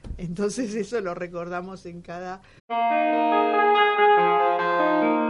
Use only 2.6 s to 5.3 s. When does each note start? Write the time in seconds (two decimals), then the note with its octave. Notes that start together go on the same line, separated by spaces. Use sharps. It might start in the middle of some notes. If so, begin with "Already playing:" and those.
2.71 A#3
2.90 D#4
3.12 A#3
3.32 G#4
3.54 G#4
3.75 G#4
3.96 G#4
4.17 F3
4.38 F3
4.59 F3
4.80 D#4
5.00 A#3